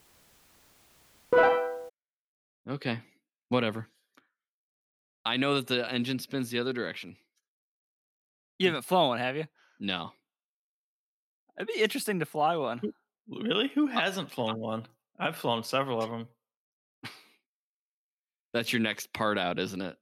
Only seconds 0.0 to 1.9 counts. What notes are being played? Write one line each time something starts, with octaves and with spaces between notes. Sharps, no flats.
B4
E5
G5